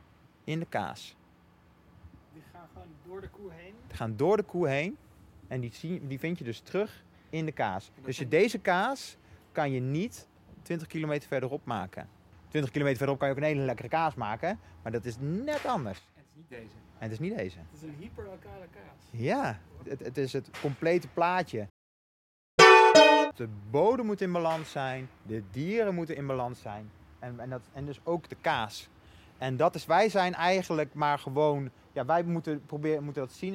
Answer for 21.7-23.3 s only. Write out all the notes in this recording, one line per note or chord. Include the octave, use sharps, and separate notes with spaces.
F#4 A4 B4
D4 D#5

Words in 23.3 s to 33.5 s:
De bodem moet in balans zijn, de dieren moeten in balans zijn en, en, dat, en dus ook de kaas. En dat is, wij zijn eigenlijk maar gewoon, ja, wij moeten proberen moeten dat zien